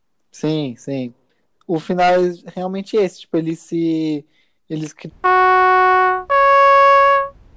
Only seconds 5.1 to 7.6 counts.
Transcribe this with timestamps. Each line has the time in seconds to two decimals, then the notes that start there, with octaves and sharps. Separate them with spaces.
5.25 F#4
6.31 C#5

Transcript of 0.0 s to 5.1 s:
Sim, sim. O final é realmente esse, tipo, ele se ele,